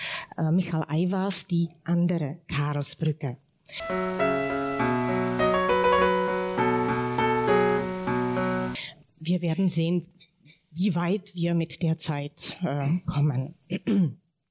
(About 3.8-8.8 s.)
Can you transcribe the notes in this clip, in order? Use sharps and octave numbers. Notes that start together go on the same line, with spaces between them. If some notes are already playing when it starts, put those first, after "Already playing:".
Already playing: E5
F#3
C#3 E5
C#3
B2
F#3
F#3 D#5
C#5
F#3 B4
B4
C#5
F#3 B4
F#3
B2 A4
B2
B2 A4
F#3 G#4
F#3
B2
F#3